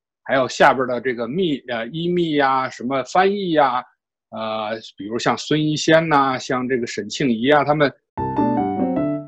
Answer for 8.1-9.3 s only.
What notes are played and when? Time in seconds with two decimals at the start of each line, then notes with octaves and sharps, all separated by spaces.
8.17 C2 A5
8.37 B2 A3 D4 A5
8.57 G2 F#5
8.76 F#3 C4
8.96 D3 E5